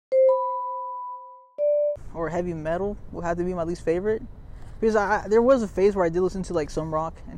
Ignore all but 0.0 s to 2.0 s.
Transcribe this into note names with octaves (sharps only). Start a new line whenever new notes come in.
C5
B5
D5